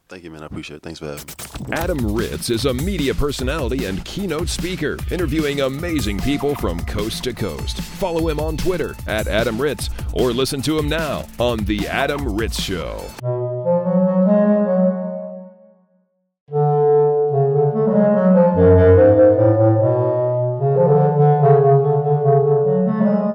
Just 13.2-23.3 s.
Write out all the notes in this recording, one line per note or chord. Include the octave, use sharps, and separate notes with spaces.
B2
F3
F#3
F#3
G#3
G#3
F#3
D3
C#3
D3
A3
F#3
G#3
F#3
F3
F#2
F#2
G#2
G#2
A2
A2
B2
C#3
F3
D3
D3
C#3
C#3
D3
D3
C#3
D3
F#3
A3
F#3
G#3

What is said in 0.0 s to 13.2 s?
Thank you, man. I appreciate it. Thanks for having me. Adam Ritz is a media personality and keynote speaker, interviewing amazing people from coast to coast. Follow him on Twitter at Adam Ritz or listen to him now on The Adam Ritz Show.